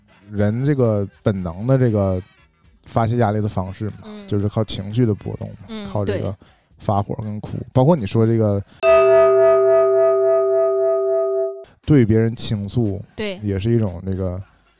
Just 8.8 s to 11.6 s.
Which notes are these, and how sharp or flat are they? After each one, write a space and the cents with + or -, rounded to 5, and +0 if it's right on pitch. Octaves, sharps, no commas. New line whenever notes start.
G4 -10 E5 +0 D#6 +0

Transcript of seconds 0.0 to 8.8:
人这个本能的这个发泄压力的方式嘛，嗯，就是靠情绪的波动嘛，嗯靠这个发火跟哭，包括你说这个